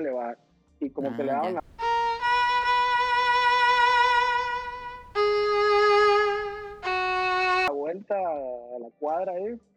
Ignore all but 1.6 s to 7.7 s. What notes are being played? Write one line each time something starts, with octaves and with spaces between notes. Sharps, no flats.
A#4
B4
B4
G#4
F#4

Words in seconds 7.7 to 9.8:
la vuelta a la cuadra ahí